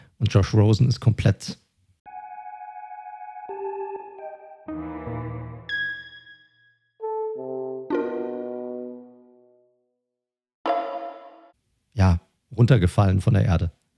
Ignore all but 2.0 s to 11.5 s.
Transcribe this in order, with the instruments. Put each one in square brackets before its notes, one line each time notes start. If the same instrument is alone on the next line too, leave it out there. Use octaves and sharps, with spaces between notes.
[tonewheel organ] F#5 G#5
G4 G#5 A5
D#5 G5
[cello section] D#2 E3 [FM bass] D#4
[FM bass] A#2
[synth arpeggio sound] G#6
[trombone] A4
C3
[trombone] B2 [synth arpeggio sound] D4 F4 A#4
[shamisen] E4 C#5 F5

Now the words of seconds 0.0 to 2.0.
Und Josh Rosen ist komplett,